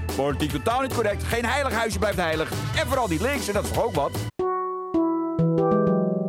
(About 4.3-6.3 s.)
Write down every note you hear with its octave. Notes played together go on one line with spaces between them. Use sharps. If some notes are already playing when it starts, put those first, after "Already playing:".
F#4
E4
E3
G4
G#3
F#3